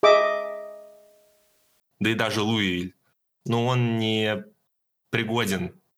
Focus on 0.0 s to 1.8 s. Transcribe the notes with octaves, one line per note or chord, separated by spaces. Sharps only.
G#4 D#5 E5 D6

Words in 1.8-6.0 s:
да и даже Луивиль. Но он не пригоден